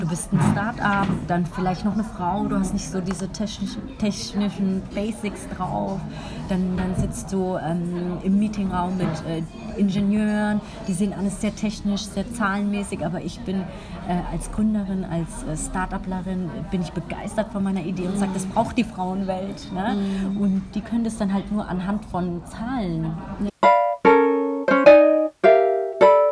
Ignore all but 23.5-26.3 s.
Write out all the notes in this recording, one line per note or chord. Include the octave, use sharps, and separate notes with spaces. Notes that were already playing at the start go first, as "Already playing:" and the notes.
D5 F5 B5
C#4 A4 A#4
C#4 C5
D#4 D5 D#5 G#5
G4 A#4 E5 F5
A4 D5 B5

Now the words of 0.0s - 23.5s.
Du bist ein Start-up, dann vielleicht noch eine Frau, du hast nicht so diese technischen, technischen Basics drauf. Dann, dann sitzt du ähm, im Meetingraum mit äh, Ingenieuren, die sehen alles sehr technisch, sehr zahlenmäßig, aber ich bin äh, als Gründerin, als äh, Start-uplerin, bin ich begeistert von meiner Idee und sage, das braucht die Frauenwelt. Ne? Mm. Und die können das dann halt nur anhand von Zahlen ja.